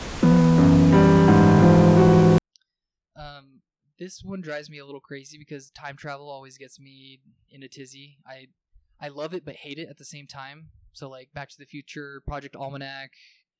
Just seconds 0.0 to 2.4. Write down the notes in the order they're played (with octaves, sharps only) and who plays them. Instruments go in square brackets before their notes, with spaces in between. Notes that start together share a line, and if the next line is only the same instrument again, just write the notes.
[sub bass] E3 [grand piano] B3
[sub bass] F3
E3
[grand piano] F#2
G3
G#2
[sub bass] D#3
[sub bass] E3 [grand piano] F3
[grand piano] F#4